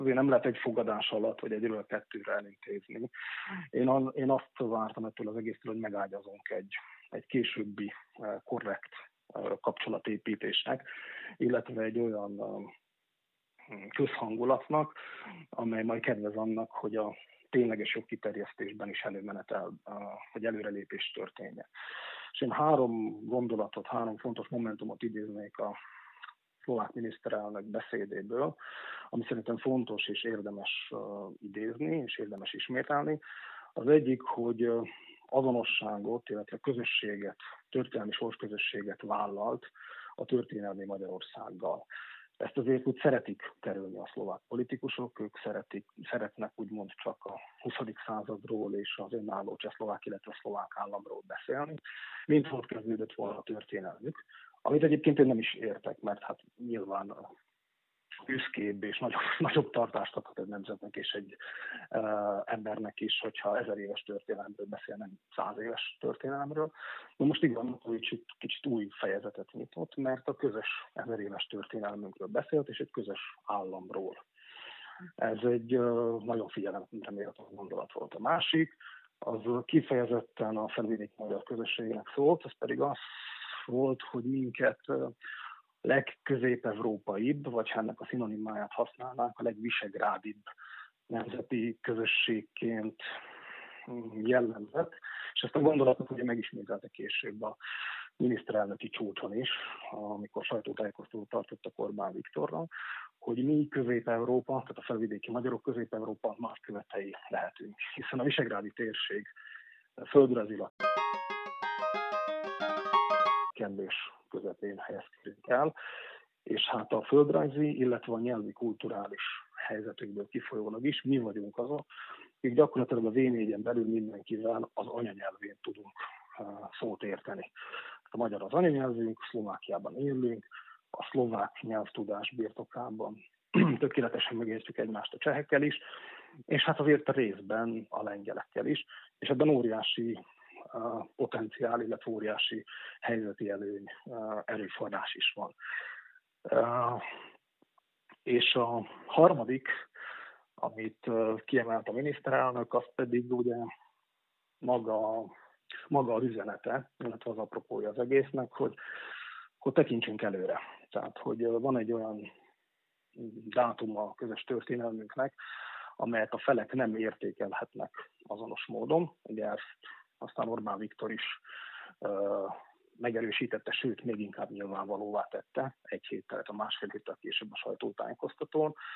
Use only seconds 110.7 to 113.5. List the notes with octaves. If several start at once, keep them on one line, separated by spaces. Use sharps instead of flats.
C5 D#5
G#4 A#5 C#6
C#5
G#4
C#5
G#4 G5 A#5
C5 D#5
G#4 F5 G#5
C5 D#5
D#4
G4 C#5
D#4 F5 G#5
D#5 G5
G4 C#5 F5
D#5
G#4 A#5 C#6
C5 D#5
D#6
G#4 A#5 C#6